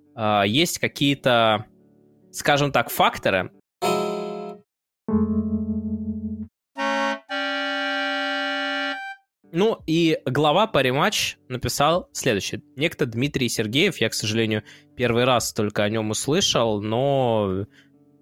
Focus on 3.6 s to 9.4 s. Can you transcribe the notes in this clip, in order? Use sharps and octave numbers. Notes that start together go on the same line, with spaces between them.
F3 F#3 G#3 E4 F4 D#5
F2 G#3 A3
A3 C#4 A#5
C#4 D5 G5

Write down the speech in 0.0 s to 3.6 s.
э, есть какие-то скажем так, факторы.